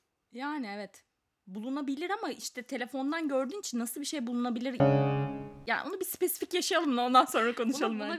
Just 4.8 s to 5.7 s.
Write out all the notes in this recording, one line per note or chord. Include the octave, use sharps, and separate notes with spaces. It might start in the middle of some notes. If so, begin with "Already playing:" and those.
Already playing: C#3 G#3 D4 F#5